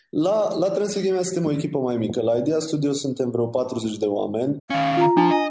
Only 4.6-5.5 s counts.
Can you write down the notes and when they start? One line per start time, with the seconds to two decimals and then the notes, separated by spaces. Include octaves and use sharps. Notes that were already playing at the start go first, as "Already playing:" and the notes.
4.70 D#3 C#4 F5
4.97 F4 A#5
5.17 F3 D4 A5
5.31 D#5 G#5